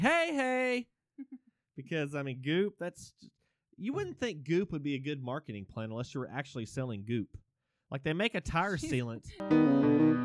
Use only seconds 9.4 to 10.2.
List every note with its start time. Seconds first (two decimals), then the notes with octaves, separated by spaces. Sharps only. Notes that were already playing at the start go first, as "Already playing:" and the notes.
Already playing: G3 D#4
9.50 D#3 B3
9.67 C#3
9.83 B2 D3
9.99 D#3